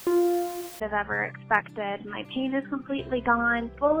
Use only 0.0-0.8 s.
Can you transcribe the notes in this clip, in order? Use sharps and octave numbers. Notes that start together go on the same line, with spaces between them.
F4